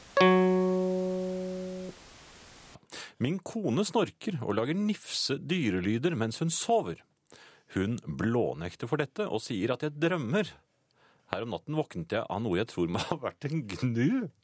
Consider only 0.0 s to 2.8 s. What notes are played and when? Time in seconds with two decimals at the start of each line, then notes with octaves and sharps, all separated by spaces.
0.17 F#3 C#5